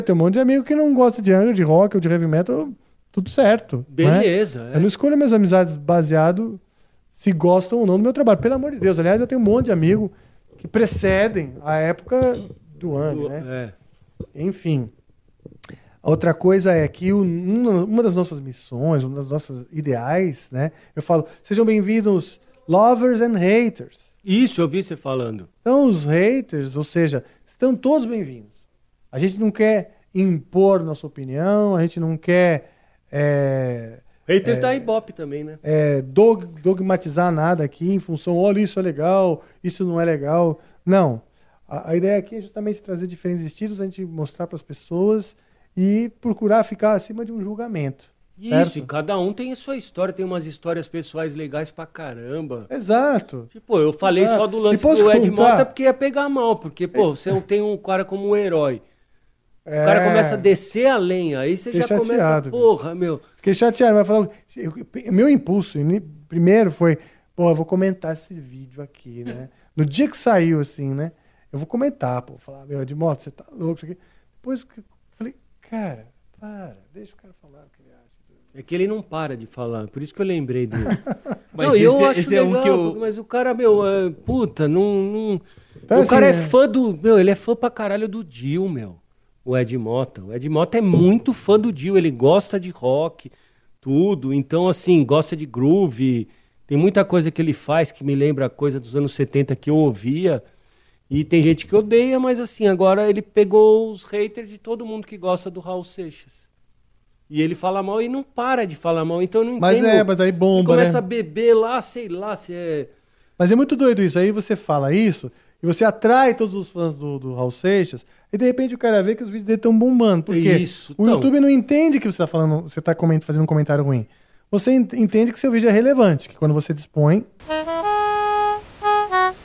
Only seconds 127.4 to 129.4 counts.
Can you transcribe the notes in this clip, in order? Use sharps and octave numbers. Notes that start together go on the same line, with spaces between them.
D#4
E4
G#4
G#4
F#4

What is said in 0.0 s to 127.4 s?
Tem um monte de amigo que não gosta de Angra, de rock ou de heavy metal. Tudo certo. né? Beleza, é. Eu não escolho minhas amizades baseado se gostam ou não do meu trabalho. Pelo amor de Deus. Aliás, eu tenho um monte de amigo que precedem a época do Angra, né? É. Enfim. Outra coisa é que o- uma das nossas missões, uma das nossas ideais, né? Eu falo, sejam bem-vindos, lovers and haters. Isso, eu vi você falando. Então, os haters, ou seja, estão todos bem-vindos. A gente não quer impor nossa opinião, a gente não quer é, Haters da Ibope também, né? é, dog- dogmatizar nada aqui em função, olha, isso é legal, isso não é legal. Não. A, a ideia aqui é justamente trazer diferentes estilos, a gente mostrar para as pessoas e procurar ficar acima de um julgamento. Isso, certo? e cada um tem a sua história, tem umas histórias pessoais legais pra caramba. Exato. Tipo, eu falei Exato. só do lance do Ed contar? Mota porque ia pegar mal, porque, pô, você não tem um cara como um herói. O cara É. começa a descer a lenha, aí você Fiquei já começa, chateado, porra, meu. Fiquei chateado, mas falar, eu- meu impulso primeiro foi, pô, eu vou comentar esse vídeo aqui, né? No dia que saiu, assim, né? Eu vou comentar, pô, falar, meu, de moto, você tá louco, isso aqui. Depois que eu falei, cara, para, deixa o cara falar o que ele acha. É que ele não para de falar, por isso que eu lembrei dele. Mas não, esse, eu acho esse é um legal, que eu. mas o cara, meu, é, puta, não. não- Então, o assim, cara é é- fã do. Meu, ele é fã pra caralho do Dio, meu. O Ed Mota. O Ed Mota é muito fã do Dio, ele gosta de rock, tudo. Então, assim, gosta de groove. Tem muita coisa que ele faz que me lembra coisa dos anos 70 que eu ouvia. E tem gente que odeia, mas assim, agora ele pegou os haters de todo mundo que gosta do Raul Seixas. E ele fala mal e não para de falar mal, então eu não Mas entendo. é, mas aí bomba, Ele começa né? a beber lá, sei lá, se é. Mas é muito doido isso. Aí você fala isso e você atrai todos os fãs do, do Raul Seixas e de repente o cara vê que os vídeos dele estão bombando. Por quê? Isso, o então. YouTube não entende que você está falando, você está fazendo um comentário ruim. Você ent- entende que seu vídeo é relevante, que quando você dispõe.